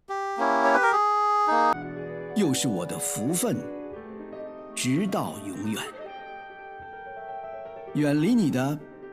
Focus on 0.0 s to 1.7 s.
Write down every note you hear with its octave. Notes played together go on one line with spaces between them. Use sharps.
G4
A#3 C#4 E4
C#5
B4
A#4
G#4
A#3 D#4